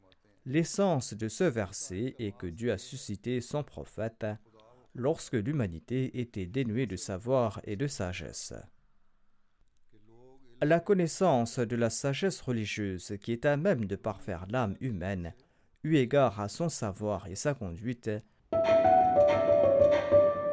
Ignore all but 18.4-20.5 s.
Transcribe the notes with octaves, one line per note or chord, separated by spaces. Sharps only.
E5
E5
F#5
E5
D5
E5
D5
C#5
D5
D5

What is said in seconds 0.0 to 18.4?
L'essence de ce verset est que Dieu a suscité son prophète lorsque l'humanité était dénuée de savoir et de sagesse. La connaissance de la sagesse religieuse qui est à même de parfaire l'âme humaine, eu égard à son savoir et sa conduite,